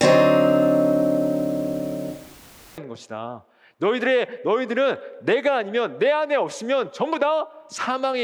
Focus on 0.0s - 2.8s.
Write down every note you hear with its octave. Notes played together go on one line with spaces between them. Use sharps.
D3 F#3 C4 D#4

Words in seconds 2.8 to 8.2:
있는 것이다. 너희들의 너희들은 내가 아니면 내 안에 없으면 전부 다 사망에